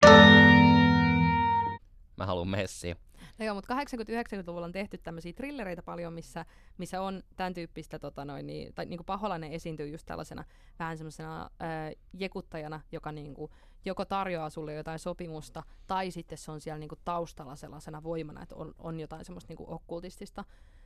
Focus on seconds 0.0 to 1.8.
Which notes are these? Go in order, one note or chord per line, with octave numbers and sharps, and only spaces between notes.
E2 G2 G#3 B3 A4 A#4 D5